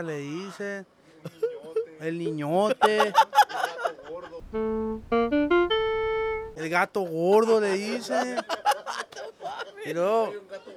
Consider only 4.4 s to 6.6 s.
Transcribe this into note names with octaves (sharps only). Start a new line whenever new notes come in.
A3
A#3
D4
F4
A4